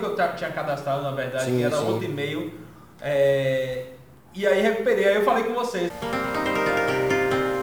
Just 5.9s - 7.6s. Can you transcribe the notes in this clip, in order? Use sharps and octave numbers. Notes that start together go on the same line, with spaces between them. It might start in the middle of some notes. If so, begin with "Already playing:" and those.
Already playing: A#2 F3
G3 A#3
C4
G3
D#4
G3 C5
A#4
A#2 F4
A#4
C3 G4
C3 F4
A#2 C4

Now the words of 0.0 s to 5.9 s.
que eu tinha cadastrado, na verdade, Sim, que era sim. outro e-mail. É, e aí recuperei, aí eu falei com vocês.